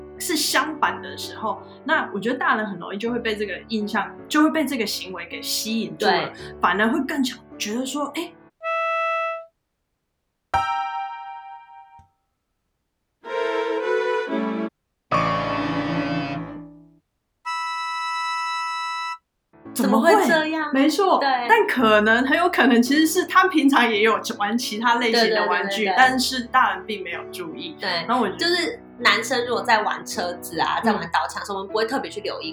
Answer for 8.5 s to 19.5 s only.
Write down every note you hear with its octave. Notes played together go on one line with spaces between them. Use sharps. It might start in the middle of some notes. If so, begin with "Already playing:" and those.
E5
G5 A#5 E6
E4 A4 A#4 C5
F#4 A4 B4
G3 A3 C#4 E4
A1 C#3 E3 D4 D5 D#5 C#6
B5 E6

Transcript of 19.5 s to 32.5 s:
怎么会这样？没错，对但可能很有可能其实是他平常也有玩其他类型的玩具，对对但是大人并没有注意。对，然后我觉得就是男生如果在玩车子啊，在玩导枪的时候，我们不会特别去留意。